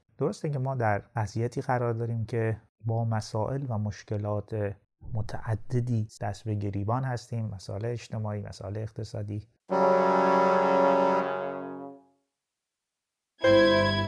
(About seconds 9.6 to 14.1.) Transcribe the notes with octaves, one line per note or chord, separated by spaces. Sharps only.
F#2 C#3 F#3 G3
G1 E4 C5 G#6